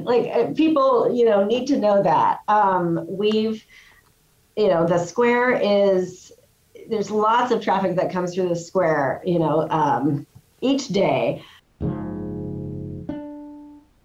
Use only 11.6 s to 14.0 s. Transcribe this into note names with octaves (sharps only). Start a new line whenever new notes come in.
F#1 G#2 C#3 F3
D4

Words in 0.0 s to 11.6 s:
Like uh, people, you know, need to know that. Um, we've, you know, the square is, there's lots of traffic that comes through the square, you know, um, each day.